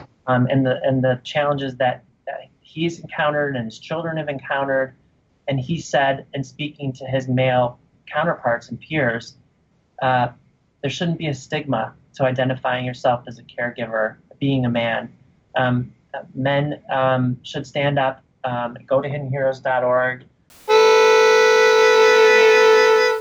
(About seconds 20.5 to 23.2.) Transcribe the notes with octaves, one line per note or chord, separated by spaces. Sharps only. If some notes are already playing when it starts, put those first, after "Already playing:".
A4 B4